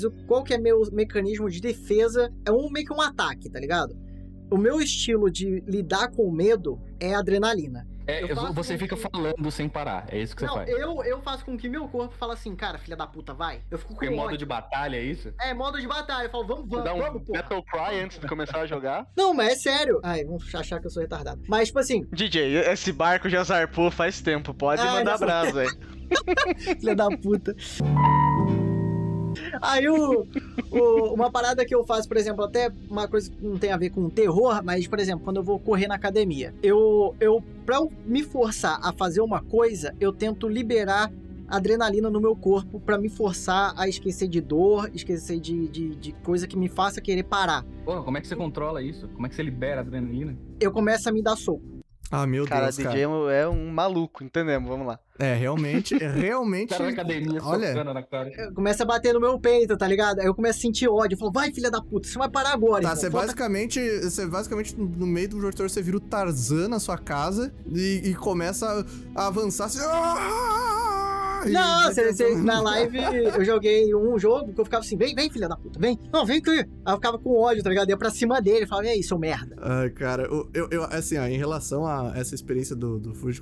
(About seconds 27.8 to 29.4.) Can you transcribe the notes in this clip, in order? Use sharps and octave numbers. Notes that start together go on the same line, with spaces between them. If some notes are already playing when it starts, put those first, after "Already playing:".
Already playing: D2 D3 F#3 B3
B5
A#5
A2 E3 G3 B3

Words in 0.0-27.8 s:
o, qual que é meu mecanismo de defesa? É um meio que um ataque, tá ligado? O meu estilo de lidar com o medo é adrenalina. É, Eu eu- faço você fica que- falando sem parar. É isso que você Não, faz. eu, eu faço com que meu corpo fala assim, cara, filha da puta, vai. Eu fico com Porque modo ódio. de batalha é isso? É, modo de batalha. Eu falo, vamos, vamos, Dá um vamos, porra. Battle Cry antes de começar a jogar. Não, mas é sério. Ai, vão achar que eu sou retardado. Mas, tipo assim, DJ, esse barco já zarpou faz tempo. Pode Ah, mandar brasa aí. filha da puta.